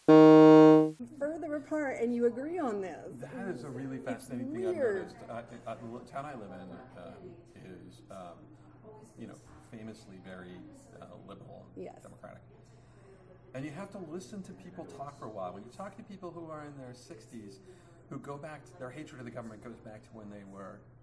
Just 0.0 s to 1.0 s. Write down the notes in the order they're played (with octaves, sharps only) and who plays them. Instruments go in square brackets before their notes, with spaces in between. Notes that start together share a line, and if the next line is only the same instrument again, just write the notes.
[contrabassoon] D#3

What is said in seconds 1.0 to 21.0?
further apart, and you agree on this. That is a really fascinating thing I've weird. noticed. Uh, uh, the town I live in uh, is, um, you know, famously very uh, liberal and Yes. democratic. And you have to listen to people talk for a while. When you talk to people who are in their 60s, who go back to their hatred of the government goes back to when they were